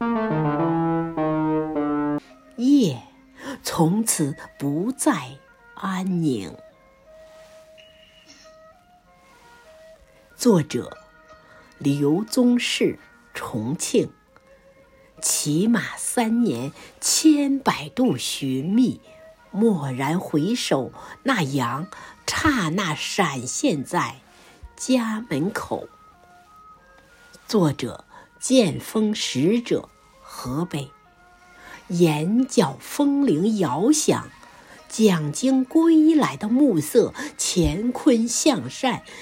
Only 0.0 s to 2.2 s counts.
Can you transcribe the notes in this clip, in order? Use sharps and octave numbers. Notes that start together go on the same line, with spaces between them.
A#3
A3
D#3
D3
E3
D#3
D3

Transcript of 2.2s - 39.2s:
夜从此不再安宁。作者：刘宗士，重庆。骑马三年，千百度寻觅，蓦然回首，那羊。刹那闪现在家门口。作者：剑锋使者，河北。眼角风铃遥响，讲经归来的暮色，乾坤向善，